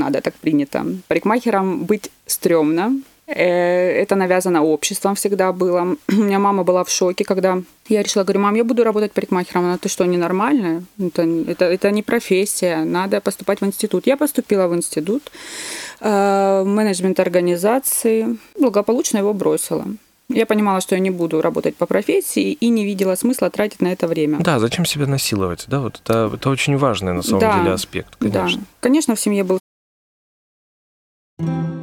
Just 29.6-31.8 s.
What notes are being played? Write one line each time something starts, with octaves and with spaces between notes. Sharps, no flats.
E3 F#3 C4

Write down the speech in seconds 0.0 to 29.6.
надо, так принято. Парикмахером быть стрёмно, это навязано обществом всегда было. У меня мама была в шоке, когда я решила, говорю, мам, я буду работать парикмахером. Она, ты что, ненормальная? Это, это, это не профессия, надо поступать в институт. Я поступила в институт, э, менеджмент организации, благополучно его бросила. Я понимала, что я не буду работать по профессии и не видела смысла тратить на это время. Да, зачем себя насиловать? Да, вот это, это очень важный на самом да, деле аспект, конечно. Да. Конечно, в семье был